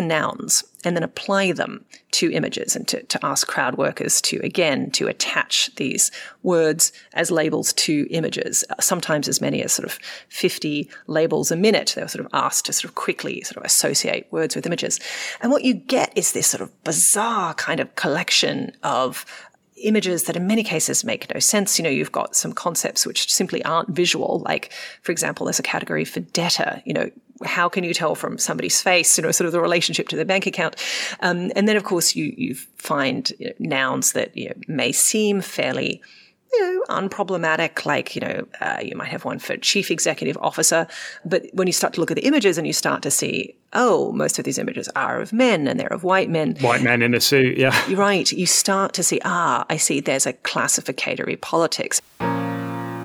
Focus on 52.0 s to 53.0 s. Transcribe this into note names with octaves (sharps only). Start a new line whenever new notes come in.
A#2 F3 A#3 C#4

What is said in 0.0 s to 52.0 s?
nouns and then apply them to images and to, to ask crowd workers to, again, to attach these words as labels to images, uh, sometimes as many as sort of 50 labels a minute. They were sort of asked to sort of quickly sort of associate words with images. And what you get is this sort of bizarre kind of collection of images that in many cases make no sense. You know, you've got some concepts which simply aren't visual. Like, for example, there's a category for debtor. You know, how can you tell from somebody's face, you know, sort of the relationship to their bank account? Um, and then, of course, you, you find you know, nouns that you know, may seem fairly you know, unproblematic, like, you know, uh, you might have one for chief executive officer. But when you start to look at the images and you start to see, oh, most of these images are of men and they're of white men. White men in a suit, yeah. You're right. You start to see, ah, I see there's a classificatory politics